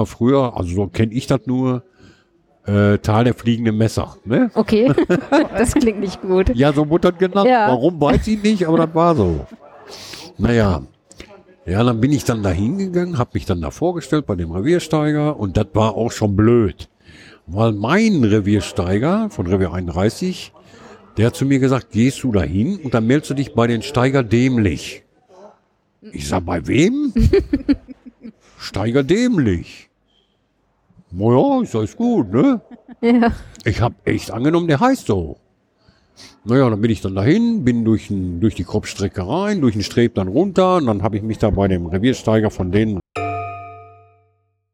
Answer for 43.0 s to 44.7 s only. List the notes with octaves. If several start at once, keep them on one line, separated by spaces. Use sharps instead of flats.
G2 A4 F5 D#6 D7 D#7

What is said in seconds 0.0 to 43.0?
früher, also so kenne ich das nur, äh, Tal der fliegenden Messer. Ne? Okay. das klingt nicht gut. Ja, so wurde das genannt. Ja. Warum weiß ich nicht, aber das war so. Naja. Ja, dann bin ich dann da hingegangen, habe mich dann da vorgestellt bei dem Reviersteiger und das war auch schon blöd. Weil mein Reviersteiger von Revier 31, der hat zu mir gesagt, gehst du da hin und dann meldest du dich bei den Steiger dämlich. Ich sag, bei wem? Steiger dämlich. Naja, ist alles gut, ne? Ja. Ich habe echt angenommen, der heißt so. Naja, dann bin ich dann dahin, bin durch, ein, durch die Kopfstrecke rein, durch den Streb dann runter und dann habe ich mich da bei dem Reviersteiger von denen,